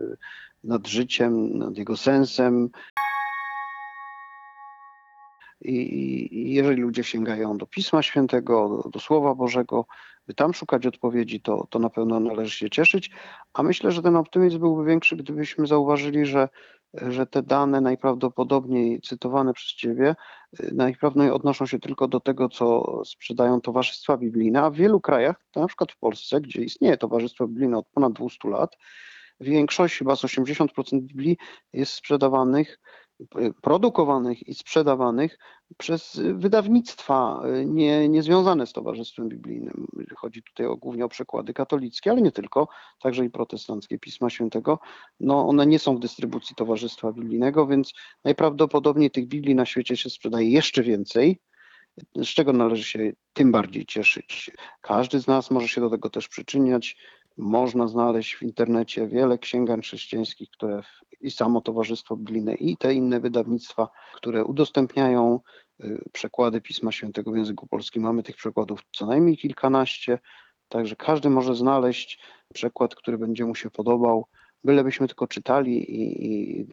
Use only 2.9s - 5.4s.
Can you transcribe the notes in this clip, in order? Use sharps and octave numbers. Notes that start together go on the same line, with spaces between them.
G#5 C#6 A#6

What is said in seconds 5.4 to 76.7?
I, jeżeli ludzie sięgają do Pisma Świętego, do, do, Słowa Bożego, by tam szukać odpowiedzi, to, to na pewno należy się cieszyć. A myślę, że ten optymizm byłby większy, gdybyśmy zauważyli, że że te dane najprawdopodobniej cytowane przez Ciebie y, najprawdopodobniej odnoszą się tylko do tego, co sprzedają towarzystwa biblijne, a w wielu krajach, na przykład w Polsce, gdzie istnieje towarzystwo biblijne od ponad 200 lat, większość, chyba z 80% Biblii jest sprzedawanych produkowanych i sprzedawanych przez wydawnictwa nie, niezwiązane z Towarzystwem Biblijnym. Chodzi tutaj o, głównie o przekłady katolickie, ale nie tylko, także i protestanckie Pisma Świętego. No, one nie są w dystrybucji Towarzystwa Biblijnego, więc najprawdopodobniej tych Biblii na świecie się sprzedaje jeszcze więcej, z czego należy się tym bardziej cieszyć. Każdy z nas może się do tego też przyczyniać. Można znaleźć w internecie wiele księgań chrześcijańskich, które i samo Towarzystwo Biblijne i te inne wydawnictwa, które udostępniają y, przekłady Pisma Świętego w języku polskim. Mamy tych przekładów co najmniej kilkanaście, także każdy może znaleźć przekład, który będzie mu się podobał, bylebyśmy tylko czytali i, i